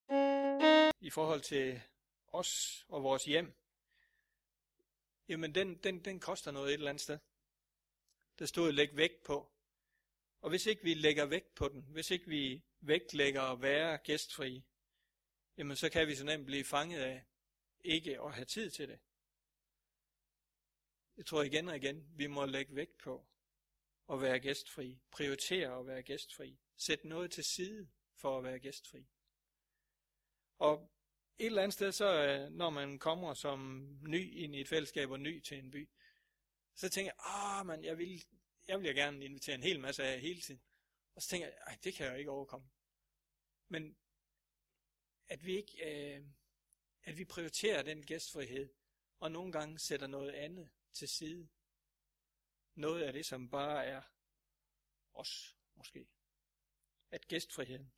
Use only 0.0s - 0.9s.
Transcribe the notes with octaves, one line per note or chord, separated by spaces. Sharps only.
C#4
D#4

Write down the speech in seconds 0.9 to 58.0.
i forhold til os og vores hjem, jamen den, den, den koster noget et eller andet sted. Der stod læg vægt på. Og hvis ikke vi lægger vægt på den, hvis ikke vi vægtlægger at være gæstfri, jamen så kan vi så nemt blive fanget af ikke at have tid til det. Jeg tror igen og igen, vi må lægge vægt på at være gæstfri, prioritere at være gæstfri, sætte noget til side for at være gæstfri. Og et eller andet sted, så øh, når man kommer som ny ind i et fællesskab og ny til en by, så tænker jeg, ah, man, jeg vil, jeg vil gerne invitere en hel masse af hele tiden. Og så tænker jeg, ej, det kan jeg ikke overkomme. Men at vi ikke, øh, at vi prioriterer den gæstfrihed, og nogle gange sætter noget andet til side. Noget af det, som bare er os, måske. At gæstfriheden